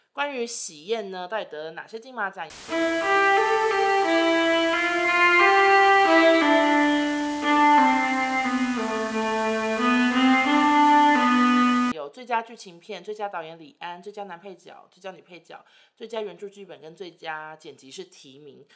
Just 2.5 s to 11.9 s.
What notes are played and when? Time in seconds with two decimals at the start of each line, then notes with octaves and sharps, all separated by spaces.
2.69 E4
3.04 G4
3.37 A4
3.71 G4
4.05 E4
4.73 F4
5.06 F4
5.40 G4
6.07 E4
6.42 D4
7.43 D4
7.78 C4
8.44 B3
8.78 A3
9.12 A3
9.80 B3
10.13 C4
10.47 D4
11.16 B3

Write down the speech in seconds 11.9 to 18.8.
有最佳剧情片、最佳导演李安、最佳男配角、最佳女配角、最佳原著剧本跟最佳剪辑是提名。